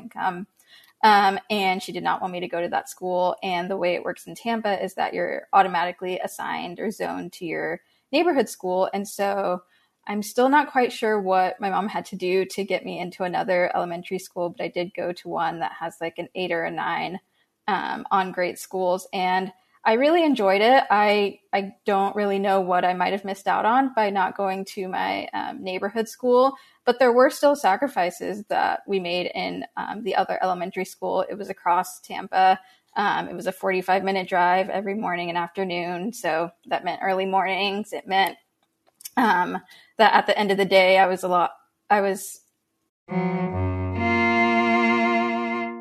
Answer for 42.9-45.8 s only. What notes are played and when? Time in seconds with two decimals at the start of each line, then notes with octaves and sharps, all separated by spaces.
43.09 F3 F#3
43.50 F#2
43.95 A#3 F4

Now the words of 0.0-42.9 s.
income. Um, and she did not want me to go to that school. And the way it works in Tampa is that you're automatically assigned or zoned to your neighborhood school. And so I'm still not quite sure what my mom had to do to get me into another elementary school, but I did go to one that has like an eight or a nine um, on great schools. And I really enjoyed it. I I don't really know what I might have missed out on by not going to my um, neighborhood school, but there were still sacrifices that we made in um, the other elementary school. It was across Tampa. Um, it was a 45 minute drive every morning and afternoon, so that meant early mornings. It meant um, that at the end of the day, I was a lot. I was